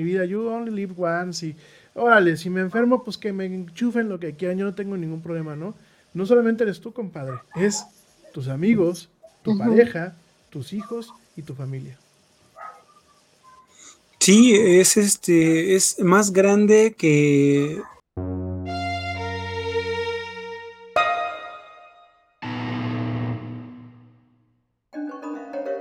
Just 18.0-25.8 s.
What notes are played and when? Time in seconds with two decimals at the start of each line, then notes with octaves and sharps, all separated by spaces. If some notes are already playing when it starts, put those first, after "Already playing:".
18.17 F#2
18.69 F5
19.17 A#4
20.96 D#5 F5 D#6
22.43 A#2 B3 D#4 A5
24.93 C#4 D4 D#5 G5
25.07 C#4 B4 C#6
25.22 D4 A#4 D#5 A#5 B5 D#6
25.34 C#4 E5 F5
25.53 C5 C#5 D#5 F#5 G5 A#5
25.65 G4 A#4 B4 C#5 E5 F5